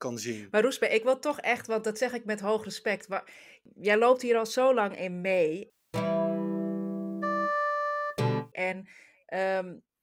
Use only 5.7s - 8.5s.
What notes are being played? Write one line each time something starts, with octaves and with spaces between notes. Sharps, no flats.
E3 G3 E4
D5
B2 D3 G3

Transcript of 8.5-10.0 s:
En um,